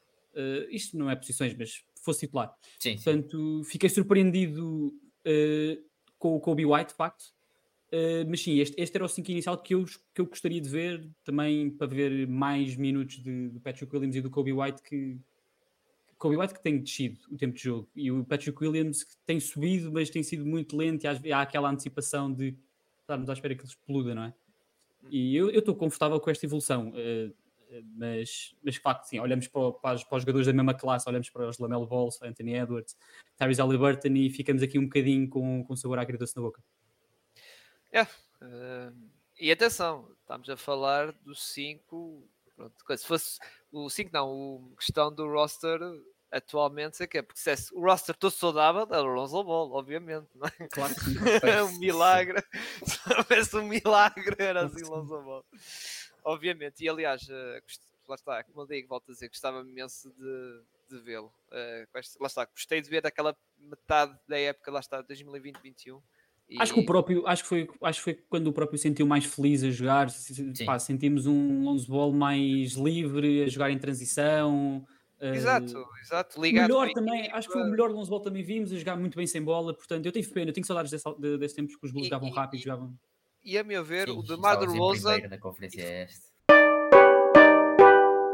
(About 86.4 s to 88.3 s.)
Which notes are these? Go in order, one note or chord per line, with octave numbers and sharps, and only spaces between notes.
D#4 D5
G4 B4 C#5
D#4 D5
G4 B4